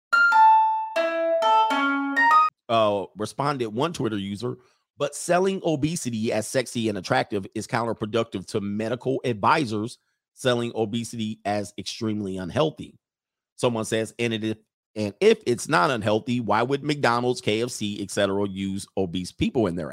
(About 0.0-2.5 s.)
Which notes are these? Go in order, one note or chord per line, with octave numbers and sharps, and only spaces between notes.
F6
A5
E4
A4
C#4
A#5
D#6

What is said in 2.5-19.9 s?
uh, responded one Twitter user, but selling obesity as sexy and attractive is counterproductive to medical advisors selling obesity as extremely unhealthy. Someone says, and it is and if it's not unhealthy, why would McDonald's, KFC, etc., use obese people in their